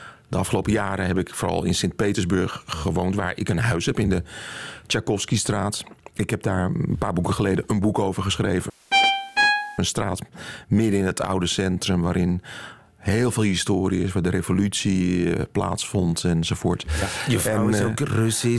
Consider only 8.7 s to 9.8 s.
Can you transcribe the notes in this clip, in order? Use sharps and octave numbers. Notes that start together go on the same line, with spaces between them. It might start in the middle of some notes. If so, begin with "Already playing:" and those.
G5
G#5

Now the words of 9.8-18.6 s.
Een straat midden in het oude centrum... waarin heel veel historie is, waar de revolutie uh, plaatsvond enzovoort. Ja, je vrouw en, is ook Russisch.